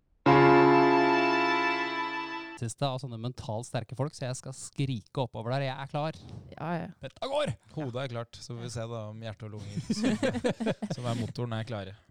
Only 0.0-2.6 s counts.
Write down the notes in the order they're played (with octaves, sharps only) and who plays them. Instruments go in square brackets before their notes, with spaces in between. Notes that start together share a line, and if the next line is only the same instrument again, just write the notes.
[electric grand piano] C#3 [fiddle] E4 A5 [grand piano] F4 C#5